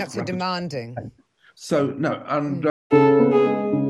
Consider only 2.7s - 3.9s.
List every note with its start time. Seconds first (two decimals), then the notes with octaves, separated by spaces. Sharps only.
2.91 C#3 A4
3.19 B3
3.32 G#4
3.45 G#3
3.73 C#3